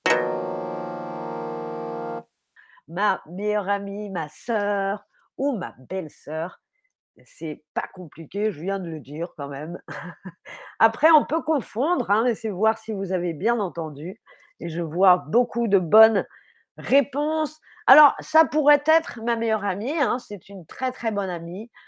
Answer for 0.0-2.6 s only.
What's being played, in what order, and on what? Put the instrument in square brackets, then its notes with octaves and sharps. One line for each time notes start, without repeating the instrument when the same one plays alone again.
[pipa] B2 F#3 [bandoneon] D#3 F3 A#3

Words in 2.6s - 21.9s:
ma meilleure amie, ma sœur ou ma belle-sœur? C'est pas compliqué, je viens de le dire quand même. Après, on peut confondre, hein, laissez voir si vous avez bien entendu et je vois beaucoup de bonnes réponses. Alors, ça pourrait être ma meilleure amie, hein, c'est une très, très bonne amie,